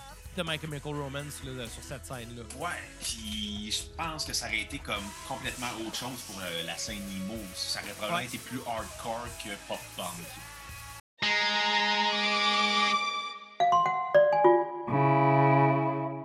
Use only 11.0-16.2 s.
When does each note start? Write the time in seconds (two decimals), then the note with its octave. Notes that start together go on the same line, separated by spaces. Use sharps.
11.23 G#3 A#5
12.16 D6
13.60 F5
13.72 C6
13.86 F#5
14.15 D5
14.33 G#5
14.44 F4
14.89 C#3 E4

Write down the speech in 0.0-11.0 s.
de Chemical Romance là, sur cette scène-là. Ouais, puis je pense que ça aurait été comme complètement autre chose pour euh, la scène Nemo. Ça aurait probablement Ouais. été plus hardcore que pop-punk.